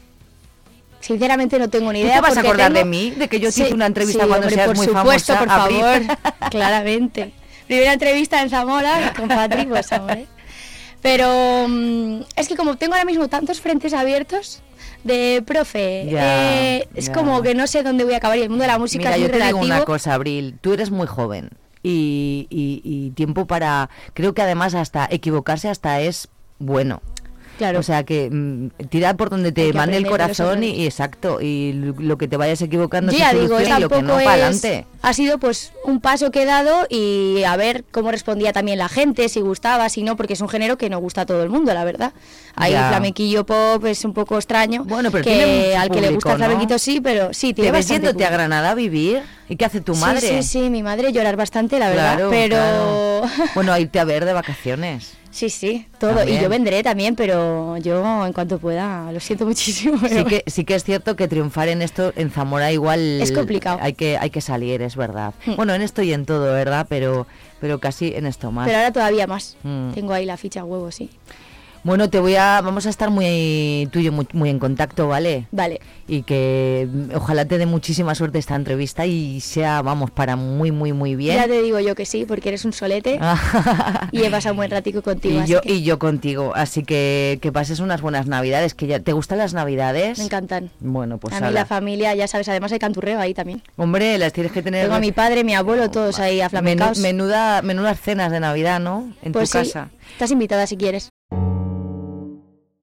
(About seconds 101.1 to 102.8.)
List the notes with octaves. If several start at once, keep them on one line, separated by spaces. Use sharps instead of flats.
F#2 D3 F#4 A5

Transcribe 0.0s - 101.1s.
Sinceramente no tengo ni ¿Tú idea. te vas a acordar de mí? ¿De que yo te Sí, hice una entrevista sí, cuando hombre, seas por muy supuesto, famosa, por Abril? favor, claramente. Primera entrevista en Zamora con Patri, pues hombre. Pero mm, es que como tengo ahora mismo tantos frentes abiertos de profe, Ya, eh, es ya. como que no sé dónde voy a acabar y el mundo de la música Mira, es yo muy te digo relativo. una cosa, Abril, tú eres muy joven y, y- y tiempo para, creo que además hasta equivocarse hasta es bueno. Claro. O sea que mm, tira por donde te mande el corazón y, y exacto, y lo que te vayas equivocando Yo se ya digo, y lo que no, para adelante. Ha sido pues un paso que he dado y a ver cómo respondía también la gente, si gustaba, si no, porque es un género que no gusta a todo el mundo, la verdad. Ahí el flamenquillo pop es un poco extraño. Bueno, pero que tiene al que le gusta el público, ¿no? flamenquito sí, pero sí, tiene ¿Te ves yéndote a público. Granada a vivir? ¿Y qué hace tu Sí, madre? Sí, sí, mi madre llorar bastante, la verdad, Claro, pero claro. Bueno, a irte a ver de vacaciones. sí, sí, todo. También. Y yo vendré también, pero yo en cuanto pueda, lo siento muchísimo. Sí pero- que, sí que es cierto que triunfar en esto, en Zamora igual... Es complicado. Hay que, hay que salir, es verdad. Hmm. Bueno, en esto y en todo, ¿verdad? Pero, pero casi en esto más. Pero ahora todavía más. Mm. Tengo ahí la ficha a huevo, sí. Bueno, te voy a... Vamos a estar muy tú y yo muy, muy en contacto, ¿vale? Vale. Y que mm, ojalá te dé muchísima suerte esta entrevista y sea, vamos, para muy, muy, muy bien. Ya te digo yo que sí, porque eres un solete y he pasado un buen ratico contigo. Y así yo, que y yo contigo, así que que pases unas buenas navidades, que ya, ¿te gustan las navidades? me encantan. Bueno, pues a mí ala. la familia, ya sabes, además hay canturreo ahí también. Hombre, las tienes que tener... Tengo a mi padre, mi abuelo, todos ahí aflamencados. menuda, menudas cenas de Navidad, ¿no? En Pues tu sí, casa. Estás invitada si quieres.